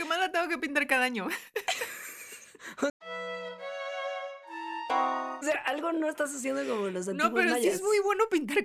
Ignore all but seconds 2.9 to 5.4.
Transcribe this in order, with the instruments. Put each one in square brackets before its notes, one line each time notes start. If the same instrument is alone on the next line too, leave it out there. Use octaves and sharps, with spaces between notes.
[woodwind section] F#3 B4 [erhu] E5
[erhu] C#5 [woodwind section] E5 F#5
[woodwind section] E4 A5 [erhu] A#5
[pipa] C4 E4 F#4 [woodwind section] D#5 D#6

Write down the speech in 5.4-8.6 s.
sea, algo no estás haciendo como los antiguos No, pero sí mayas. es muy bueno pintar